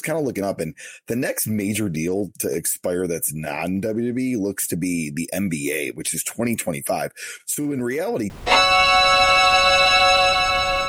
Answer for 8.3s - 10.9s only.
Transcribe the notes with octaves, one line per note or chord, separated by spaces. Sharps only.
C#5 F#5 E6